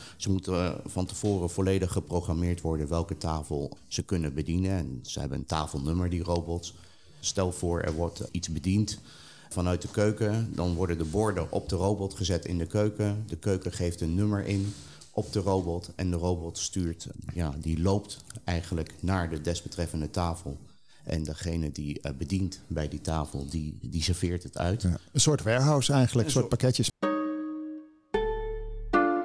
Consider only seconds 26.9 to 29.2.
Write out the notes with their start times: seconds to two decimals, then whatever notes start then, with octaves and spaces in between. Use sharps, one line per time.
27.02 D#4 C#5
28.14 D1 A4
28.93 D4 F4 A4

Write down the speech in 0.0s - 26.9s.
Ze moeten eh, van tevoren volledig geprogrammeerd worden welke tafel ze kunnen bedienen. En ze hebben een tafelnummer, die robots. Stel voor, er wordt iets bediend vanuit de keuken. Dan worden de borden op de robot gezet in de keuken. De keuken geeft een nummer in op de robot. En de robot stuurt, ja, die loopt eigenlijk naar de desbetreffende tafel. En degene die eh, bedient bij die tafel, die, die serveert het uit. Een soort warehouse eigenlijk, een soort pakketjes.